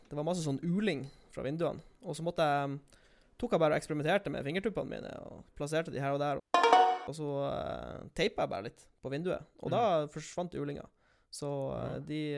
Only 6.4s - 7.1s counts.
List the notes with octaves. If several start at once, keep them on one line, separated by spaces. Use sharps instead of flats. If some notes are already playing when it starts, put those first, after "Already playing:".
F4
A#4
F#4